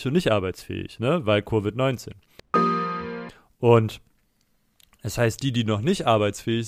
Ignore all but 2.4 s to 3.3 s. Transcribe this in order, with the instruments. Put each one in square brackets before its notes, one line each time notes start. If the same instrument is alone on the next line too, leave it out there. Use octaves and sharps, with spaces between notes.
[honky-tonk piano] F3 G3 A#3 [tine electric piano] D#6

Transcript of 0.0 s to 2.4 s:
und nicht arbeitsfähig, ne? Weil Covid-19.